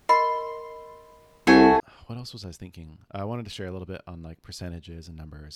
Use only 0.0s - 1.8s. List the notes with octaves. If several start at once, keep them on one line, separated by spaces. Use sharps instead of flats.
A#4 D#5 B5 C6
C2 A3 F#4 G4 F#5 G#5